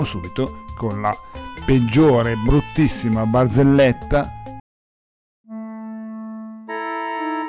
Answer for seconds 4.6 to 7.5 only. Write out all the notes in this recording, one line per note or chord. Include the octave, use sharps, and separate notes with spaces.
A3
E4 A4 A#5
D#4